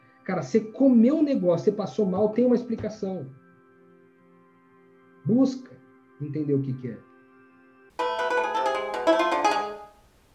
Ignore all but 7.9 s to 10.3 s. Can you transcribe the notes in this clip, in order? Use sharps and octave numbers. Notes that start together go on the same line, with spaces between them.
A3 B4
B2 B4
B4
A3
G#4
C3 A4
G#4
G#3
B2
E4
A3
F4
D3 F4
G#4
G#3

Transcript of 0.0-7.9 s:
Cara, você comeu um negócio, você passou mal, tem uma explicação. Busca entender o que, que é.